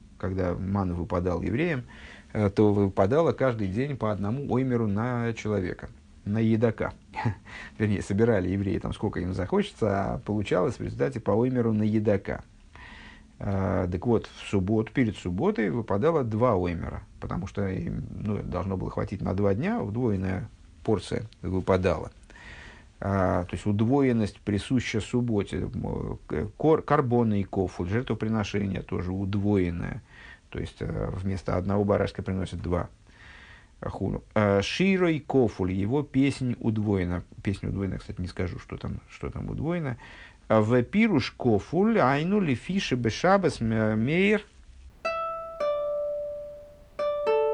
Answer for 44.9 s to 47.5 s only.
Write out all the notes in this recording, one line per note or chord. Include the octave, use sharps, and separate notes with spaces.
E5
D5
D5
A4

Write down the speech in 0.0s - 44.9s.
когда ман выпадал евреям, э, то выпадало каждый день по одному оймеру на человека, на едока. Вернее, собирали евреи там сколько им захочется, а получалось в результате по оймеру на едока. А, так вот, в субботу, перед субботой выпадало два оймера, потому что им ну, должно было хватить на два дня, удвоенное порция выпадала. А, то есть удвоенность присуща субботе. Кор, и кофу, жертвоприношение тоже удвоенное. То есть а, вместо одного барашка приносят два. А, Широ и Кофуль, его песнь удвоена. Песня удвоена, кстати, не скажу, что там, что там удвоено. А, в пируш Кофуль, айну ли фиши бешабас мейр.